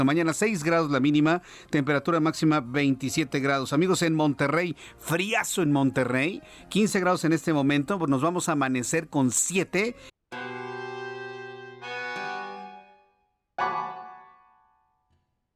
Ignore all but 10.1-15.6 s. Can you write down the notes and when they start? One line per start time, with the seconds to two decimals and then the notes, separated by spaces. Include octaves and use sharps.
10.32 B2 G4 C5
11.82 B3 F#4 G#5
12.16 G3
13.58 F#5 G#5 A5 B5 C#6 D6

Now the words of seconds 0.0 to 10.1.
Mañana 6 grados la mínima, temperatura máxima 27 grados. Amigos, en Monterrey, friazo en Monterrey, 15 grados en este momento. Pues nos vamos a amanecer con 7